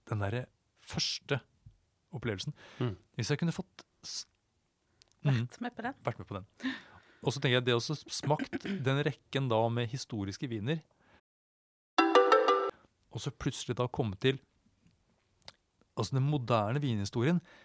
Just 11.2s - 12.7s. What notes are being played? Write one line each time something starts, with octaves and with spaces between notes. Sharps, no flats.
E4 G4
G4 B4
A4 C5
G4 B4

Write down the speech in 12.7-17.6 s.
og så plutselig da komme til altså den moderne vinhistorien,